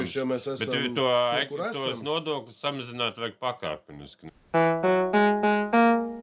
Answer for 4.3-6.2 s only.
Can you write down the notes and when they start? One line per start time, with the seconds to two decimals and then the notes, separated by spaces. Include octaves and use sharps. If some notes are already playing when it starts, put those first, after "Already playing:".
4.54 E3
4.84 F#3
5.14 G#3
5.43 G#3
5.73 A#3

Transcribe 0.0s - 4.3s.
Cevišķi, ja mēs esam bet to, kur tos esam. nodokļus samazināt vajag pakāpeniski.